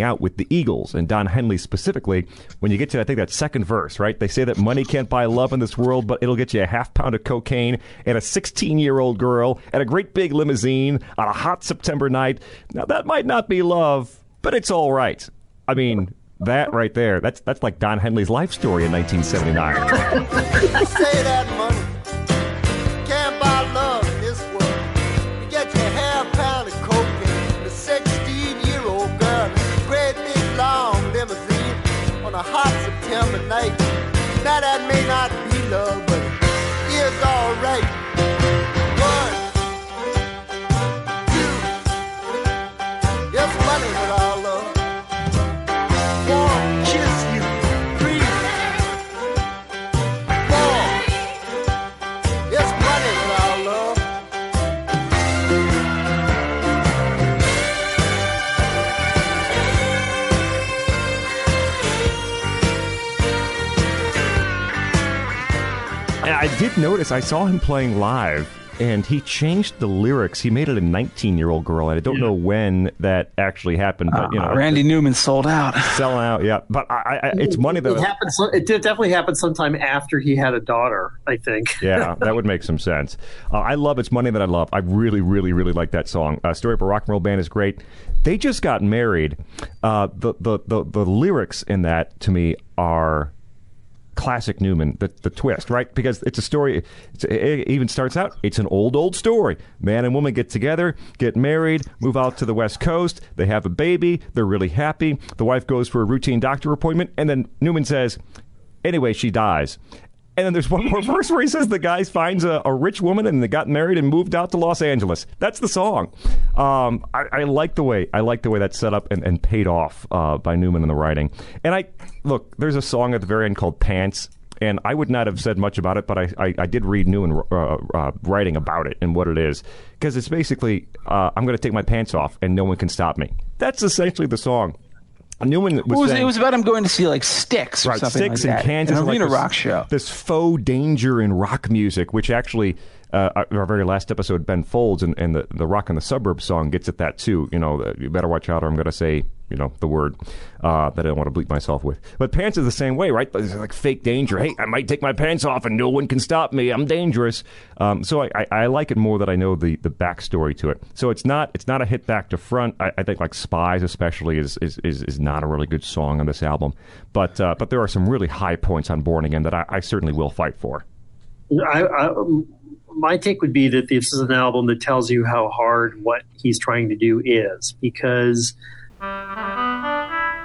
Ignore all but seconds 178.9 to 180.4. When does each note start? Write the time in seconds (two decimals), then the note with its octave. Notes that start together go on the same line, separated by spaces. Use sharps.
179.02 G3
179.28 G3
179.36 A3
179.43 G3
179.56 B3
179.83 D4
180.10 E4